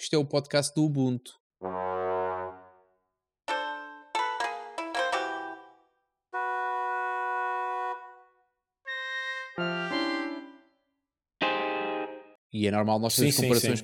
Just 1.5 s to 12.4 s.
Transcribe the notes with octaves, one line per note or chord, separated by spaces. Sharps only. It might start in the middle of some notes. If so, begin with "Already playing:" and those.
F#2
D4 A4 C5
A4 B4
A#3 G#4
E4
A#3 C4 C5
C3 E3 F#4 G4
F#4 B4
C5 A#6
F3 G4 E5 F6
C#4 D4 E4 C6
D#4 G4 G#4 C5